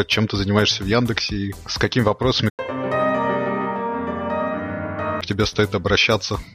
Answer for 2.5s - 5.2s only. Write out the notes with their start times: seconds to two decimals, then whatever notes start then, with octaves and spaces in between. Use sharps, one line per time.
2.59 C5
2.68 C3 D5
2.84 G3
2.91 D#5
2.99 C3
3.14 A#3 D5
3.29 G3
3.46 G3
3.61 A#3
3.76 A#3
3.92 F2
4.07 G3 D5
4.22 A#3
4.30 D#5
4.37 F2
4.54 G2
4.68 D#3
4.84 A3
4.99 A3 D#5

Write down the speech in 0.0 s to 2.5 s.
чем ты занимаешься в Яндексе и с какими вопросами